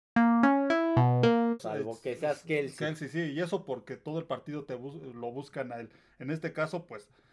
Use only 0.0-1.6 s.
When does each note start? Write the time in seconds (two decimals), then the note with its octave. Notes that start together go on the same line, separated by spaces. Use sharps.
0.16 A#3
0.43 C#4
0.70 E4
0.97 B2
1.23 A#3